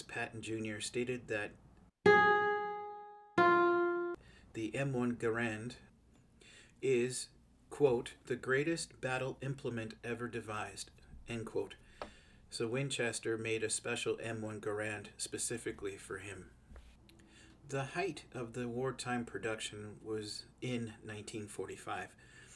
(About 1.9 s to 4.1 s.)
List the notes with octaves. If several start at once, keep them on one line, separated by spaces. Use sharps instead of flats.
G#4
F4